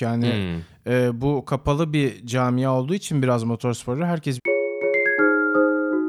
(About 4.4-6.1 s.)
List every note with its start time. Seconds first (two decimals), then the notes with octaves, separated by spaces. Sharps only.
4.45 F4 G#4 C#5 C#7
4.81 F4 G#4 C#5 C#7
4.94 C7
5.06 G#6
5.18 D#4 G#4 C5 F6
5.54 D#4 G#4 C5 D#6
5.91 D#4 F#4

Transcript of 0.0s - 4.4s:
Yani Hmm. e, bu kapalı bir camia olduğu için biraz motorsporu herkes